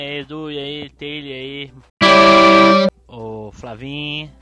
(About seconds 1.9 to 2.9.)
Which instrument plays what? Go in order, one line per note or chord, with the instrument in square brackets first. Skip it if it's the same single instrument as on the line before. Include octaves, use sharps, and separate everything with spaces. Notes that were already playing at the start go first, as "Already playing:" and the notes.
[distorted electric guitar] G3 [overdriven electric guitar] E4 G4 [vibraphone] C#5 D5 [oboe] D6